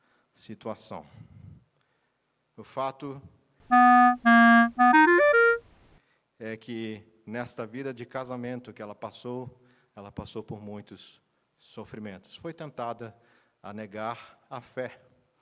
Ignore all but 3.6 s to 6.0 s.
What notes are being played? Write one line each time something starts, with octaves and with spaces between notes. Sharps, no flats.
B3
A#3
B3
D#4
F4
D5
A#4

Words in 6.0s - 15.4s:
é que nesta vida de casamento que ela passou, ela passou por muitos sofrimentos. Foi tentada a negar a fé,